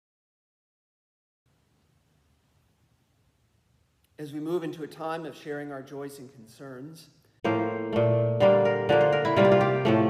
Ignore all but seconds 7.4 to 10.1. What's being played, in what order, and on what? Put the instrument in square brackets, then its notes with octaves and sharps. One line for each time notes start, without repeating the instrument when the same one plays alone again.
[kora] A2 F3 A#3 C5
A#2 A3
D3 G3 A#3 C5
A#4
D3 F3 A#3
C5
A#4
E4
C3 G3 A#3 F4
G4
F4
G4
A2 F3 A3